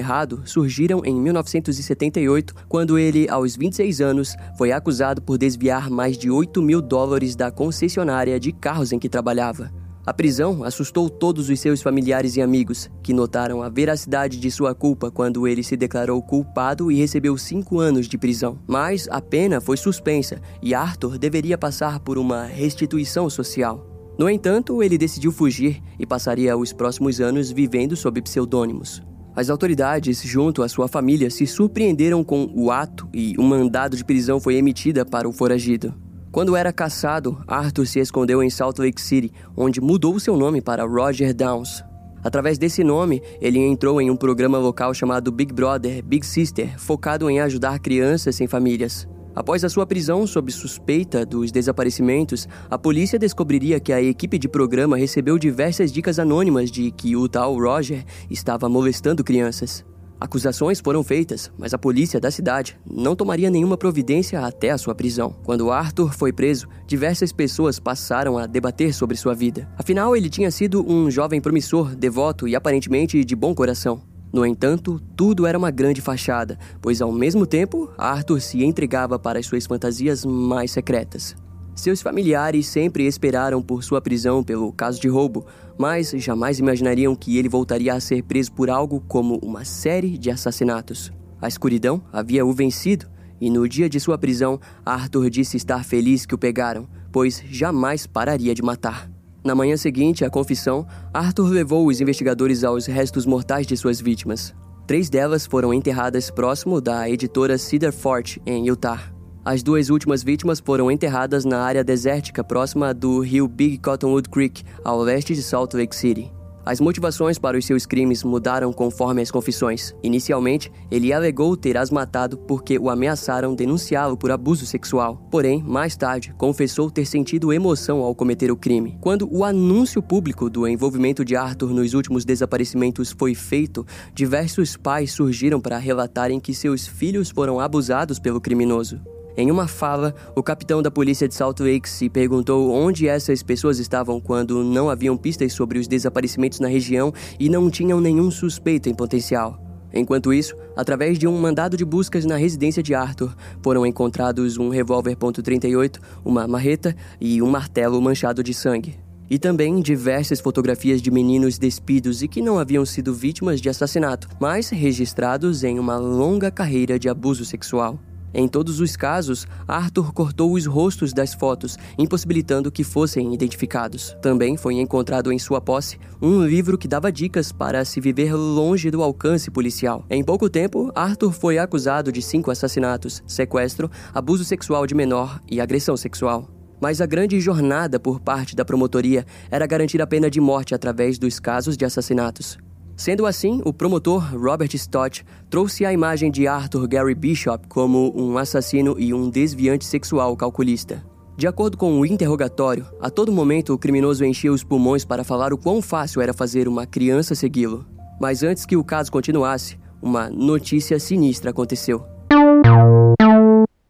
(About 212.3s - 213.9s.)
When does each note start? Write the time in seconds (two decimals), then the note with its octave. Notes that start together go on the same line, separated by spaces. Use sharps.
212.31 D4
212.64 A#2
213.20 A3